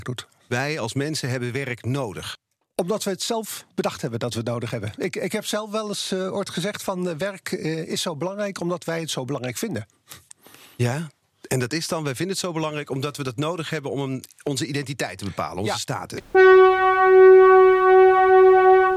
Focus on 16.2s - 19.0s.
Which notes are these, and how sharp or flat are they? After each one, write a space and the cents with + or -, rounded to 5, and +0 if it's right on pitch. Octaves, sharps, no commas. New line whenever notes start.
F#4 +25